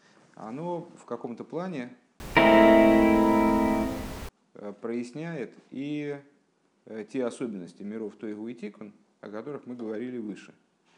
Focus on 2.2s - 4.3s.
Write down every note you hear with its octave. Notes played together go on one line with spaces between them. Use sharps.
G#3 A3 C4 E4 A#4